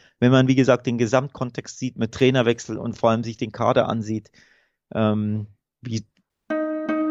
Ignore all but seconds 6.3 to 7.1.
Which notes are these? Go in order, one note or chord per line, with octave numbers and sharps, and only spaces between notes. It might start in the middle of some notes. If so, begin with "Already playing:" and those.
D#4
D#4